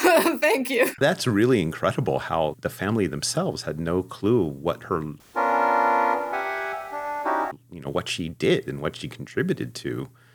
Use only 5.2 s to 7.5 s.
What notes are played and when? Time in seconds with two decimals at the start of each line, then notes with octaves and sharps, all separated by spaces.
5.36 B3 C#4 D4 F4 A#4
6.32 G4 E5 F#5 G#5
6.92 D4
7.25 C#4 D#4 E4 F#4 G4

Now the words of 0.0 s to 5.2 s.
Thank you. That's really incredible how the family themselves had no clue what her,